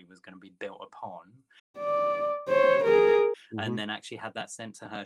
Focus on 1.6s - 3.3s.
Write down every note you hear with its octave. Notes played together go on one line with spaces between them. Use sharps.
D5
C5 C#5
G#4 A#4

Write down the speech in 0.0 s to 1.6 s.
was going to be built upon,